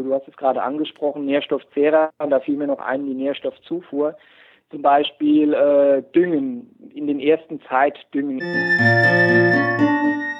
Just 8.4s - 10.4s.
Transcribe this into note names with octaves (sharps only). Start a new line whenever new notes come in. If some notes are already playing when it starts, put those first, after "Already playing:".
Already playing: F3 A6
C#4
A#2
F3
A#2
C#4
D4 A#6
D4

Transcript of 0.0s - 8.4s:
Du hast es gerade angesprochen, Nährstoffzehrer, und da fiel mir noch ein, die Nährstoffzufuhr. Zum Beispiel äh, Düngen, in den ersten Zeit düngen.